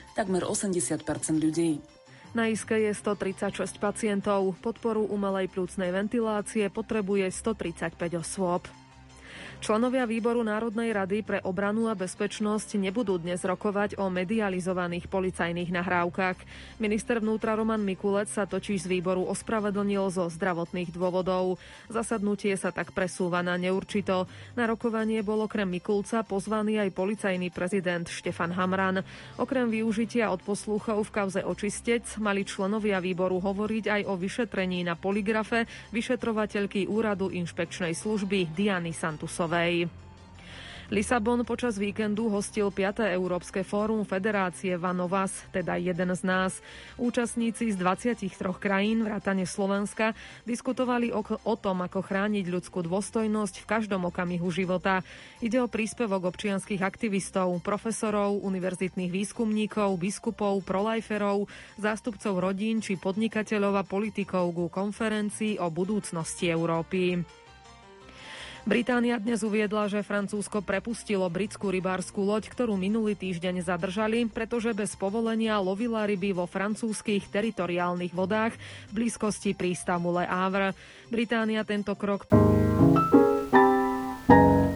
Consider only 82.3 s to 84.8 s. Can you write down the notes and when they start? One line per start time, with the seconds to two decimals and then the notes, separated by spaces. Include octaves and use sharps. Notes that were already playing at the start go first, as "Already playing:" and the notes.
82.32 D#2 G#2
82.79 C#3 E3
82.96 E6
83.12 C#4 G#4 A#4
83.52 C4 G4 A5 B5 A6
84.29 F#1 C#2 B4 G#5 A#5 A#6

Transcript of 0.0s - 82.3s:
takmer 80% ľudí. Na iske je 136 pacientov. Podporu umelej plúcnej ventilácie potrebuje 135 osôb. Členovia výboru Národnej rady pre obranu a bezpečnosť nebudú dnes rokovať o medializovaných policajných nahrávkach. Minister vnútra Roman Mikulec sa totiž z výboru ospravedlnil zo zdravotných dôvodov. Zasadnutie sa tak presúva na neurčito. Na rokovanie bol okrem Mikulca pozvaný aj policajný prezident Štefan Hamran. Okrem využitia od poslúchov v kauze očistec mali členovia výboru hovoriť aj o vyšetrení na poligrafe vyšetrovateľky úradu inšpekčnej služby Diany Santusovej. Ďakovej. Lisabon počas víkendu hostil 5. Európske fórum Federácie Vanovas, teda jeden z nás. Účastníci z 23 krajín, vrátane Slovenska, diskutovali o, o tom, ako chrániť ľudskú dôstojnosť v každom okamihu života. Ide o príspevok občianských aktivistov, profesorov, univerzitných výskumníkov, biskupov, prolajferov, zástupcov rodín či podnikateľov a politikov ku konferencii o budúcnosti Európy. Británia dnes uviedla, že Francúzsko prepustilo britskú rybárskú loď, ktorú minulý týždeň zadržali, pretože bez povolenia lovila ryby vo francúzskych teritoriálnych vodách v blízkosti prístavu Le Havre. Británia tento krok